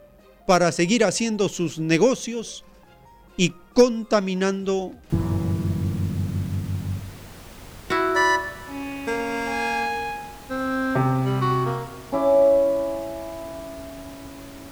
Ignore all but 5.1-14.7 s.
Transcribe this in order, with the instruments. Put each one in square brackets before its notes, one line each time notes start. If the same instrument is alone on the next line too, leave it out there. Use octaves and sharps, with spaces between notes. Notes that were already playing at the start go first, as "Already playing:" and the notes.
[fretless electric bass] G1 F#2 A#2 E3
[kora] E4 F#4
[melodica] D5 B5
[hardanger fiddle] C#4
[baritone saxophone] A#3
[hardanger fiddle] G#5
[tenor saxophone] C4
[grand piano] C3
[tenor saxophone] G3
F#4
A#3
[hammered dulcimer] C#4 E4 D6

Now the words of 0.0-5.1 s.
para seguir haciendo sus negocios y contaminando